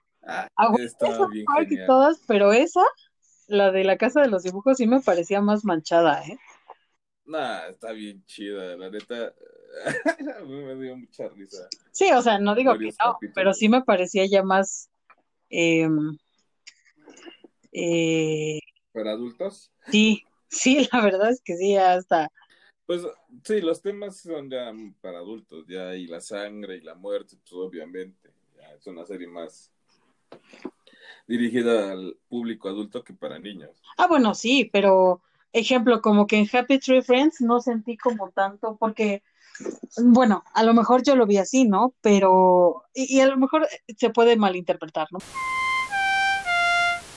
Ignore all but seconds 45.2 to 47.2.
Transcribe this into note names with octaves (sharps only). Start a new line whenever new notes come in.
C6
G5
F5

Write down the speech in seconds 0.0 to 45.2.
Ah, estaba bien y todas, pero esa, la de la Casa de los Dibujos, sí me parecía más manchada, ¿eh? Nah, está bien chida, la neta. me dio mucha risa. Sí, o sea, no digo que no, pero sí me parecía ya más. Eh, eh, ¿Para adultos? Sí, sí, la verdad es que sí, hasta. Pues sí, los temas son ya para adultos, ya, y la sangre y la muerte, pues obviamente. Ya, es una serie más dirigida al público adulto que para niños. Ah, bueno, sí, pero ejemplo, como que en Happy Tree Friends no sentí como tanto, porque, bueno, a lo mejor yo lo vi así, ¿no? Pero, y, y a lo mejor se puede malinterpretar, ¿no?